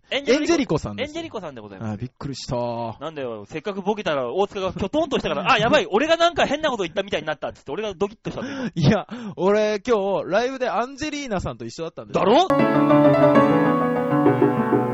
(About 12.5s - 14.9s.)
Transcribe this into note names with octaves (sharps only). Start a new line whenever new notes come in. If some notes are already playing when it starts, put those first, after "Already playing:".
Already playing: D3 C#4 C#5
A3 E4 E5
D3 D4 D5
D3 D4 D5
C#3 D5
E5
C#3 D4 D5
A3 C#4 C#5
E3
B3
B3
B3
D3
B2
B2
A3
B2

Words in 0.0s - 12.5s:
エンジェリコさんです。エンジェリコさんでございます。あ、びっくりした。なんだよ、せっかくボケたら大塚がキョトンとしたから、あ、やばい、俺がなんか変なこと言ったみたいになったっつって、俺がドキッとしたんだよ。いや、俺今日、ライブでアンジェリーナさんと一緒だったんですだろ？